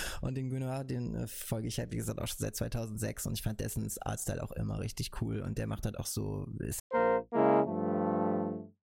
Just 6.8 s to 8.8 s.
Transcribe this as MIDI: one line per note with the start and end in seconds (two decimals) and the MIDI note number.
6.91 7.16 34
6.91 7.16 58
6.91 7.16 70
6.91 7.16 72
7.33 7.60 49
7.33 7.60 56
7.33 7.60 58
7.33 7.60 64
7.66 8.65 43
7.66 8.65 53
7.66 8.65 57